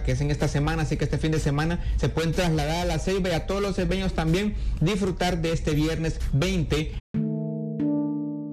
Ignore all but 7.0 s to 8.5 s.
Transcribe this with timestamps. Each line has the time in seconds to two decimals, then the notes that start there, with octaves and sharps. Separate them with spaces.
7.14 D#3 A3
7.80 D4